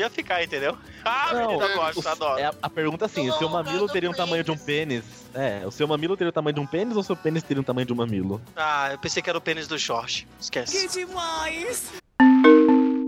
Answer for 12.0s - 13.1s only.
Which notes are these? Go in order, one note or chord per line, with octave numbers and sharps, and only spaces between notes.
C4
D#4 A#4
C4